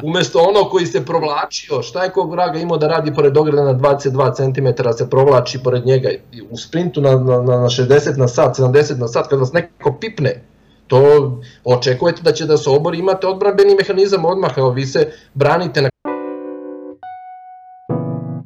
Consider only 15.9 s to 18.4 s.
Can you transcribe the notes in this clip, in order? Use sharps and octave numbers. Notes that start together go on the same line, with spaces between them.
D4 F#4 B4 C5
F#5
A#2 C#3 E3 B3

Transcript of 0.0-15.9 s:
Umesto ono koji se provlačio, šta je kog vraga imao da radi pored ograda na 22 cm, se provlači pored njega u sprintu na, na, na 60 na sat, 70 na sat, kad vas neko pipne, to očekujete da će da se obori, imate odbrambeni mehanizam odmah, evo vi se branite, na